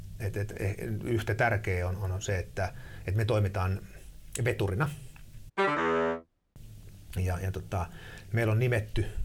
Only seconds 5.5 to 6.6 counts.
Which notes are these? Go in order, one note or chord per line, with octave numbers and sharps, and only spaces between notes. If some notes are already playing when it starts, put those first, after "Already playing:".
G3
D3
E2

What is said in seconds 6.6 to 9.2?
Ja, ja tota, meillä on nimetty